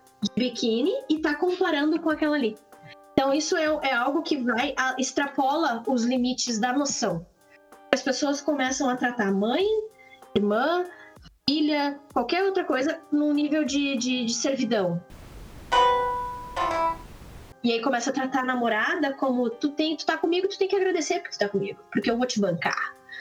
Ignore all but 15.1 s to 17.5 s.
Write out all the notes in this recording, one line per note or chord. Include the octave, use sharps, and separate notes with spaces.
C3 G3 B3 B4
E3 G3 B3 F4
E4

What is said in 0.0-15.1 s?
de biquíni e tá comparando com aquela ali. Então isso é, é algo que vai a, extrapola os limites da noção. As pessoas começam a tratar mãe, irmã, filha, qualquer outra coisa num nível de, de, de servidão.